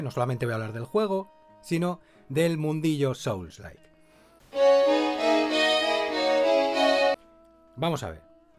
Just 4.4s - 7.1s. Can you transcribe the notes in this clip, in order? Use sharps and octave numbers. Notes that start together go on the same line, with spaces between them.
C#4 F#4 C#5
B3 D#4 G#4
A#3 D#4 G#4 E5
A#3 D#4 F#4 D#5
A#3 E4 G#4
A#3 D#4 F#4 C#5
C#4 E4 G#4
C#4 F#4 D#5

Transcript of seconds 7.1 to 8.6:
Vamos a ver.